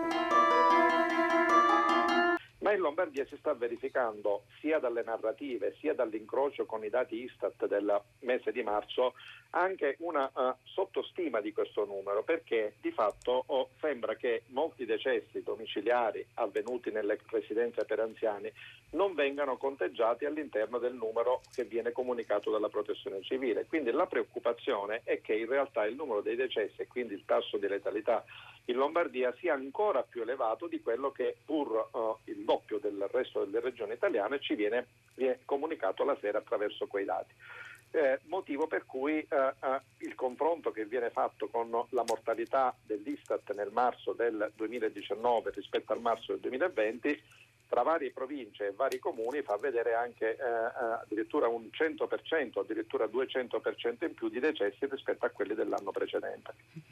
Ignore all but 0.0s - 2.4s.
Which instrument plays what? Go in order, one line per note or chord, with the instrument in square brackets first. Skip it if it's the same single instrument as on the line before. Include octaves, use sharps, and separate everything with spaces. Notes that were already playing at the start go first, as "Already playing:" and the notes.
Already playing: [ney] E4
[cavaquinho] F4
D5
B4
F4
F4
F4
F4
D5
G#4
F4
F4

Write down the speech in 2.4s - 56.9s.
Ma in Lombardia si sta verificando sia dalle narrative sia dall'incrocio con i dati Istat del mese di marzo anche una uh, sottostima di questo numero perché di fatto oh, sembra che molti decessi domiciliari avvenuti nelle residenze per anziani non vengano conteggiati all'interno del numero che viene comunicato dalla protezione civile. Quindi la preoccupazione è che in realtà il numero dei decessi e quindi il tasso di letalità in Lombardia sia ancora più elevato di quello che pur uh, il doppio del resto delle regioni italiane ci viene, viene comunicato la sera attraverso quei dati eh, motivo per cui eh, eh, il confronto che viene fatto con la mortalità dell'Istat nel marzo del 2019 rispetto al marzo del 2020 tra varie province e vari comuni fa vedere anche eh, eh addirittura un 100%, addirittura 200% in più di decessi rispetto a quelli dell'anno precedente.